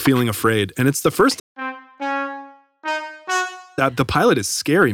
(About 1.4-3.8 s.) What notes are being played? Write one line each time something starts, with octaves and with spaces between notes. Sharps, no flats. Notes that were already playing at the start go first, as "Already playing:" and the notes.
C4
C#4
D#4
F#4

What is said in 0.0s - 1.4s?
feeling afraid. And it's the first